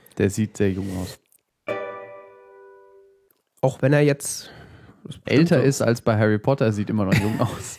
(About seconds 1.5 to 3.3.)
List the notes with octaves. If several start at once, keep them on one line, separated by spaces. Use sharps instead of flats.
G4 B4 D5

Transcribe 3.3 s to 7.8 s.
auch wenn er jetzt Älter so- ist als bei Harry Potter, sieht immer noch jung aus.